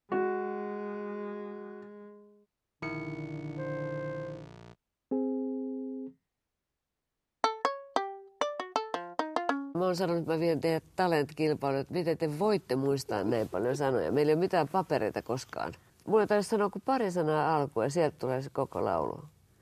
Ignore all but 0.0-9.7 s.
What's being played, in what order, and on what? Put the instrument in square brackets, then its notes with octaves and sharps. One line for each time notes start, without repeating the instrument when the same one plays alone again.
[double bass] G#3 [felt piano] F#4
[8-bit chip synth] A#1 [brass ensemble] D3 [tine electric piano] D#3 E4 C#7
[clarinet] C5
[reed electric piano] C4 G#4
[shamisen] A4
C#5
G4
D5
F#4
A4
F3
D#4
F4
C#4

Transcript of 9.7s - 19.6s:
Mä oon sanonut, että mä vien teidät talent että miten te voitte muistaa näin paljon sanoja. Meillä ei ole mitään papereita koskaan. Mulla taisi sanoa kuin pari sanaa alkuun ja sieltä tulee se koko laulu.